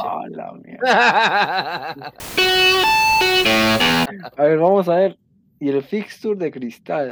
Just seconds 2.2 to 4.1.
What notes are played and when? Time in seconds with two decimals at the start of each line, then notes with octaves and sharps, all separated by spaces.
2.38 F#4
2.84 A5
3.21 F#4
3.46 A2
3.80 E2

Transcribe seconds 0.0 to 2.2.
Ah, la mierda.